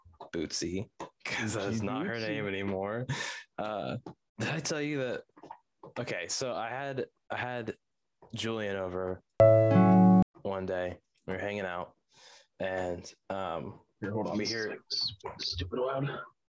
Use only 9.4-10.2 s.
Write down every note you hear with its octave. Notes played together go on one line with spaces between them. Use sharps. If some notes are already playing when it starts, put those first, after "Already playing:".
Already playing: A2 C#5 E5
F#3 C#4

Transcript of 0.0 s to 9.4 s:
Bootsy, because that's not her name anymore. Uh, did I tell you that? Okay, so I had I had Julian over